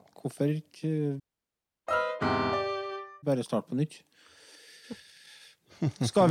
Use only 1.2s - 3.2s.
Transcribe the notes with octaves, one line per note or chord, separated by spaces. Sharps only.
B4 C5 D#5 E6 F6
E2 G#2 C3 G4
D5